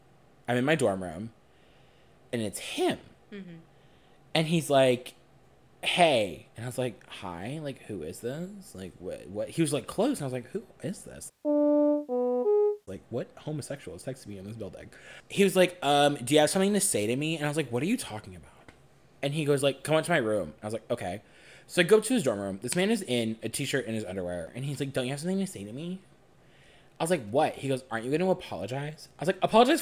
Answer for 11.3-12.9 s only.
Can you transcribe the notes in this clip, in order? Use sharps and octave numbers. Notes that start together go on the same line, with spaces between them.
D4
B3
G#4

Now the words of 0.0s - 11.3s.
I'm in my dorm room, and it's him. And he's like, "Hey," and I was like, "Hi, like who is this? Like what? What?" He was like close, and I was like, "Who is this?